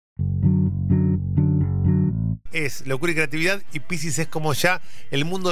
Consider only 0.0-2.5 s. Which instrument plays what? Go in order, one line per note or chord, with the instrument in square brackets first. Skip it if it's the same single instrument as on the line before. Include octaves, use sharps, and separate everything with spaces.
[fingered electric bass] F#1
F#2 D3 F#3
F#1
F#2 D3 F#3
F#1
F#2 D3 F#3
F#1
F#2 D3 F#3
A1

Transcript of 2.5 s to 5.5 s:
es locura y creatividad y Piscis es como ya el mundo